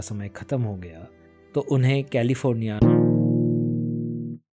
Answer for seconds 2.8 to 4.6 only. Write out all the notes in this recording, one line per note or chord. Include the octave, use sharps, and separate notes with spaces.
A#2 D#3 F3